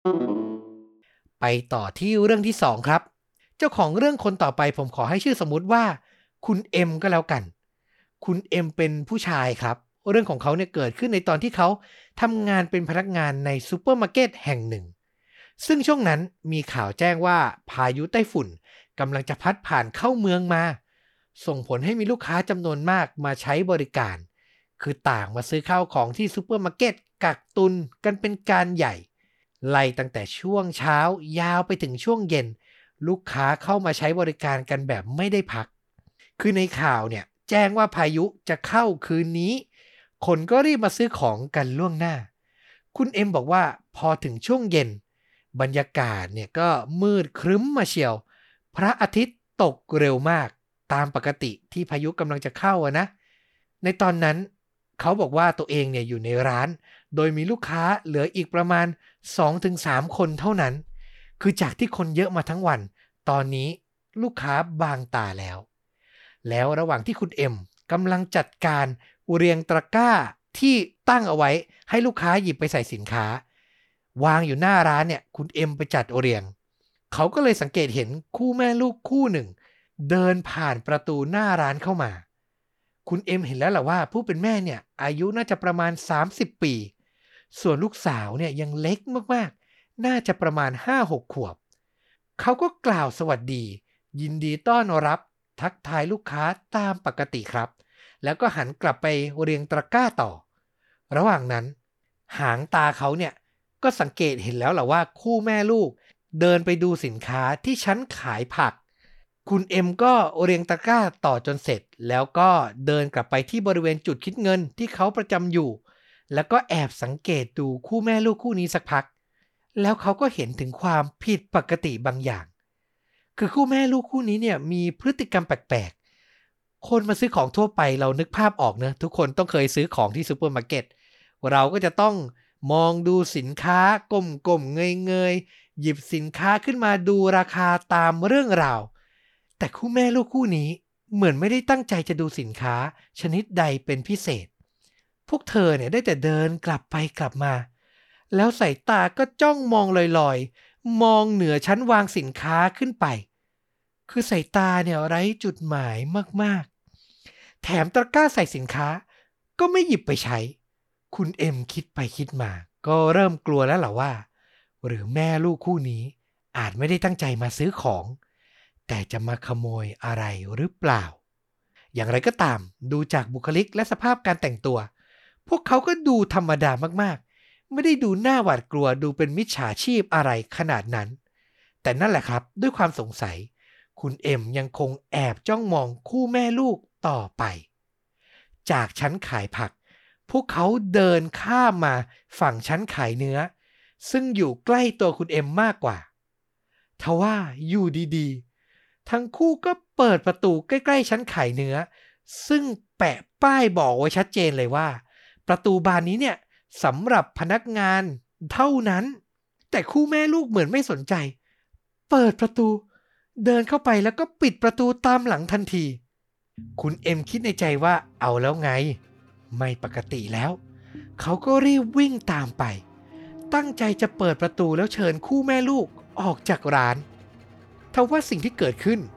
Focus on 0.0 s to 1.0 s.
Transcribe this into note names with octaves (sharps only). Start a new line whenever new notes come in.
F#3
E3
B2
G#2
A2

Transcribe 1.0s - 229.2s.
ไปต่อที่เรื่องที่สองครับเจ้าของเรื่องคนต่อไปผมขอให้ชื่อสมมุติว่าคุณเอ็มก็แล้วกันคุณเอ็มเป็นผู้ชายครับเรื่องของเขาเนี่ยเกิดขึ้นในตอนที่เขาทำงานเป็นพนักงานในซูเปอร์มาร์เก็ตแห่งหนึ่งซึ่งช่วงนั้นมีข่าวแจ้งว่าพายุไต้ฝุ่นกำลังจะพัดผ่านเข้าเมืองมาส่งผลให้มีลูกค้าจำนวนมากมาใช้บริการคือต่างมาซื้อข้าวของที่ซูเปอร์มาร์เก็ตกักตุนกันเป็นการใหญ่ไล่ตั้งแต่ช่วงเช้ายาวไปถึงช่วงเย็นลูกค้าเข้ามาใช้บริการกันแบบไม่ได้พักคือในข่าวเนี่ยแจ้งว่าพายุจะเข้าคืนนี้คนก็รีบมาซื้อของกันล่วงหน้าคุณเอ็มบอกว่าพอถึงช่วงเย็นบรรยากาศเนี่ยก็มืดครึ้มมาเชียวพระอาทิตย์ตกเร็วมากตามปกติที่พายุกำลังจะเข้าอะนะในตอนนั้นเขาบอกว่าตัวเองเนี่ยอยู่ในร้านโดยมีลูกค้าเหลืออีกประมาณ 2-3คนเท่านั้น คือจากที่คนเยอะมาทั้งวันตอนนี้ลูกค้าบางตาแล้วแล้วระหว่างที่คุณเอ็มกำลังจัดการเรียงตะกร้าที่ตั้งเอาไว้ให้ลูกค้าหยิบไปใส่สินค้าวางอยู่หน้าร้านเนี่ย คุณเอ็มไปจัดเรียงเขาก็เลยสังเกตเห็นคู่แม่ลูกคู่หนึ่งเดินผ่านประตูหน้าร้านเข้ามาคุณเอ็มเห็นแล้วแหละว่าผู้เป็นแม่เนี่ย อายุน่าจะประมาณ 30 ปี ส่วนลูกสาวเนี่ยยังเล็ก มากๆ น่าจะประมาณ 5-6 ขวบ เขาก็กล่าวสวัสดียินดีต้อนรับทักทายลูกค้าตามปกติครับแล้วก็หันกลับไปเรียงตะกร้าต่อระหว่างนั้นหางตาเขาเนี่ยก็สังเกตเห็นแล้วแหละว่าคู่แม่ลูกเดินไปดูสินค้าที่ชั้นขายผักคุณเอ็มก็เรียงตะกร้าต่อจนเสร็จ แล้วก็เดินกลับไปที่บริเวณจุดคิดเงินที่เขาประจำอยู่แล้วก็แอบสังเกตดูคู่แม่ลูกคู่นี้สักพักแล้วเขาก็เห็นถึงความผิดปกติบางอย่างคือคู่แม่ลูกคู่นี้เนี่ยมีพฤติกรรมแปลกๆ คนมาซื้อของทั่วไปเรานึกภาพออกเนะทุกคนต้องเคยซื้อของที่ซูเปอร์มาร์เก็ตเราก็จะต้องมองดูสินค้าก้มๆเงยๆหยิบสินค้าขึ้นมาดูราคาตามเรื่องราวแต่คู่แม่ลูกคู่นี้เหมือนไม่ได้ตั้งใจจะดูสินค้าชนิดใดเป็นพิเศษพวกเธอเนี่ยได้แต่เดินกลับไปกลับมาแล้วสายตาก็จ้องมองลอยๆ มองเหนือชั้นวางสินค้าขึ้นไปคือสายตาเนี่ยไร้จุดหมายมากๆ แถมตะกร้าใส่สินค้าก็ไม่หยิบไปใช้คุณเอ็มคิดไปคิดมาก็เริ่มกลัวแล้วล่ะว่าหรือแม่ลูกคู่นี้อาจไม่ได้ตั้งใจมาซื้อของแต่จะมาขโมยอะไรหรือเปล่าอย่างไรก็ตามดูจากบุคลิกและสภาพการแต่งตัวพวกเขาก็ดูธรรมดามากๆ ไม่ได้ดูหน้าหวาดกลัวดูเป็นมิจฉาชีพอะไรขนาดนั้นแต่นั่นแหละครับด้วยความสงสัยคุณเอ็มยังคงแอบจ้องมองคู่แม่ลูกต่อไปจากชั้นขายผักพวกเขาเดินข้ามมาฝั่งชั้นขายเนื้อซึ่งอยู่ใกล้ตัวคุณเอ็มมากกว่าทว่าอยู่ดีๆ ทั้งคู่ก็เปิดประตูใกล้ ๆ ชั้นขายเนื้อซึ่งแปะป้ายบอกไว้ชัดเจนเลยว่าประตูบานนี้เนี่ยสำหรับพนักงานเท่านั้นแต่คู่แม่ลูกเหมือนไม่สนใจเปิดประตูเดินเข้าไปแล้วก็ปิดประตูตามหลังทันทีคุณเอ็มคิดในใจว่าเอาแล้วไงไม่ปกติแล้วเขาก็รีบวิ่งตามไปตั้งใจจะเปิดประตูแล้วเชิญคู่แม่ลูกออกจากร้านทว่าสิ่งที่เกิดขึ้น